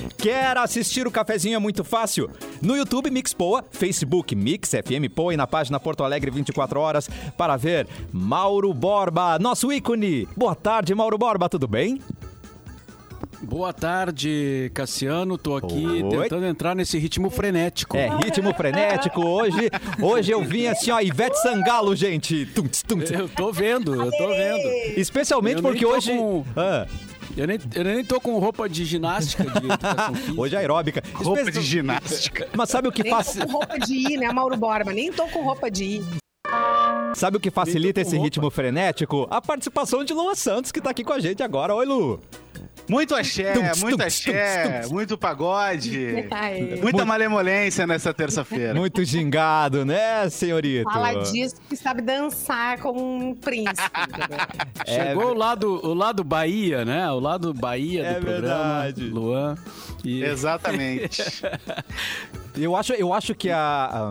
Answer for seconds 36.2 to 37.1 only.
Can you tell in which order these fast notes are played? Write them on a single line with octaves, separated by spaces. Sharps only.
D5 C#5 A#3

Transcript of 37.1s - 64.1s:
Sabe o que facilita esse roupa. ritmo frenético? A participação de Lua Santos, que tá aqui com a gente agora. Oi, Lu. Muito axé, muito axé, muito pagode, muita malemolência nessa terça-feira. Muito gingado, né, senhorito? Fala disso que sabe dançar como um príncipe. É, Chegou o lado, o lado Bahia, né? O lado Bahia do é programa, verdade. Luan. E... Exatamente. eu, acho, eu acho que a...